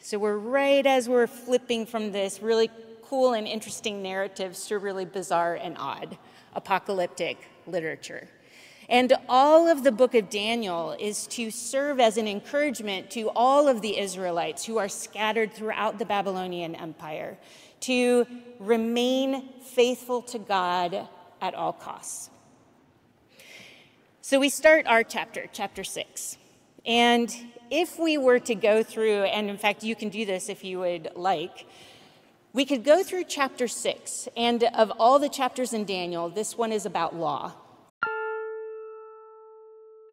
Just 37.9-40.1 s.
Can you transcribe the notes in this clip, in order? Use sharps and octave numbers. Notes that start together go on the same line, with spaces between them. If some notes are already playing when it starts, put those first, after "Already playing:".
A4 A5 F6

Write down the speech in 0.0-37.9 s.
So we're right as we're flipping from this really cool and interesting narratives to really bizarre and odd apocalyptic literature. And all of the book of Daniel is to serve as an encouragement to all of the Israelites who are scattered throughout the Babylonian Empire to remain faithful to God at all costs. So we start our chapter, chapter six. And if we were to go through, and in fact, you can do this if you would like, we could go through chapter six. And of all the chapters in Daniel, this one is about law.